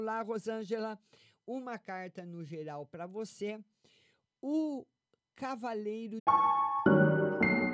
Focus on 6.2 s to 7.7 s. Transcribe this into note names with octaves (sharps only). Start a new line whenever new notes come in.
G#5 A5 C#6
D#3 F#3 G3 F#6
B1 C7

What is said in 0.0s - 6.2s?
lá, Rosângela, uma carta no geral para você. O Cavaleiro